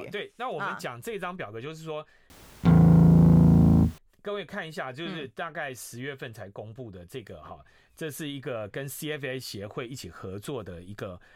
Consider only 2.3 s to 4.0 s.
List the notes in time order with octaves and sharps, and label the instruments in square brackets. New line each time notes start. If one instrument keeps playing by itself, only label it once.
[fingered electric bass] A1 E2